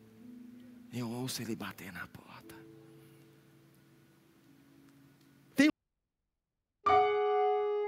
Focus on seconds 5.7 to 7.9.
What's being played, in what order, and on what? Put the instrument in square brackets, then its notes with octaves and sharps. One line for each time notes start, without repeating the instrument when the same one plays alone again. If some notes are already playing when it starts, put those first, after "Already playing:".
[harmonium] G#4 [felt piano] F#5 D6